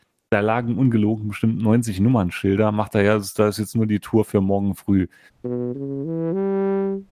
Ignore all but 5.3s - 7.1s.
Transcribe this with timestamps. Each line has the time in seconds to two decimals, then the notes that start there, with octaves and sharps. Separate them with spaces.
5.44 B2
5.75 C#3
6.05 E3
6.33 G3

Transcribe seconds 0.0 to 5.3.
da lagen ungelogen bestimmt 90 Nummernschilder, macht er ja, da ist jetzt nur die Tour für morgen früh.